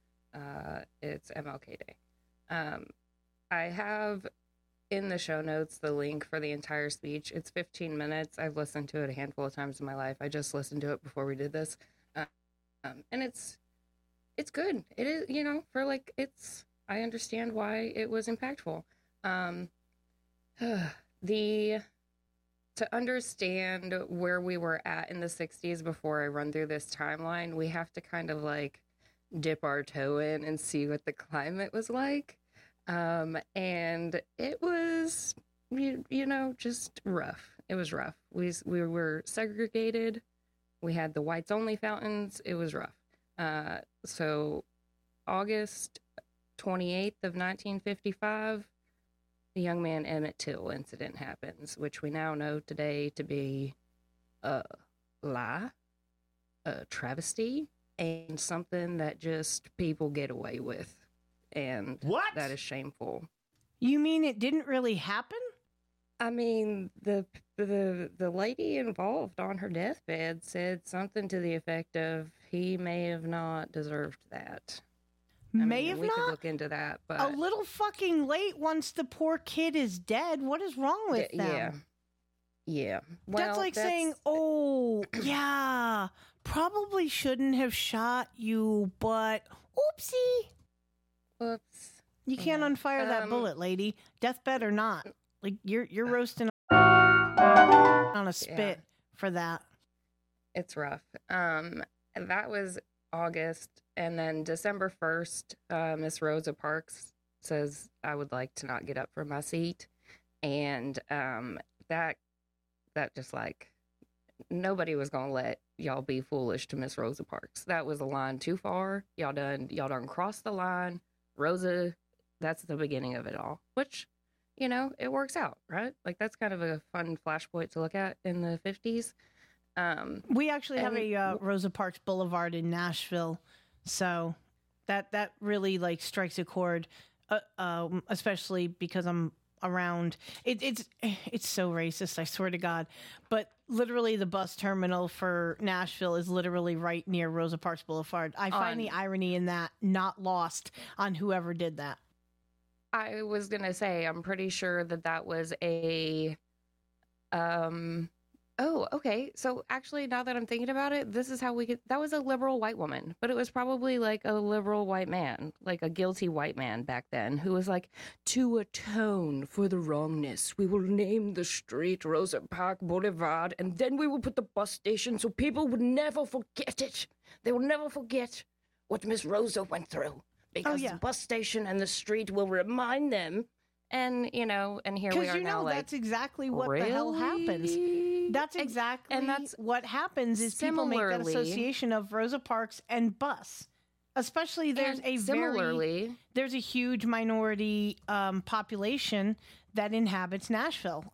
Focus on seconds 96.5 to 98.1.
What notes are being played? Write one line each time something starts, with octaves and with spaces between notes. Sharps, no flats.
A1 F#4 F#5 F6
G3 G#3 A#3 F#5
F#5 F#6
B2 D4 G4 A5
B5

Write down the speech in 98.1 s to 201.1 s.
on a spit for that. it's rough. Um, that was August, and then December first, uh, Miss Rosa Parks says I would like to not get up from my seat, and um, that that just like nobody was gonna let y'all be foolish to Miss Rosa Parks. That was a line too far. Y'all done y'all done crossed the line. Rosa, that's the beginning of it all. Which, you know, it works out, right? Like that's kind of a fun flashpoint to look at in the fifties. Um, We actually have a uh, Rosa Parks Boulevard in Nashville, so that that really like strikes a chord, uh, um, especially because I'm around. It, it's it's so racist, I swear to God. But literally, the bus terminal for Nashville is literally right near Rosa Parks Boulevard. I find On- the irony in that not lost on whoever did that. I was gonna say I'm pretty sure that that was a um oh okay. So actually now that I'm thinking about it this is how we could that was a liberal white woman but it was probably like a liberal white man like a guilty white man back then who was like to atone for the wrongness we will name the street Rosa Park Boulevard and then we will put the bus station so people would never forget it. They will never forget what Miss Rosa went through because yeah. the bus station and the street will remind them. And you know, and here we Because are you now, know like that's exactly what the hell happens. That's exactly and that's what happens is people make that association of Rosa Parks and bus. Especially there's a very there's a huge minority um, population that inhabits Nashville.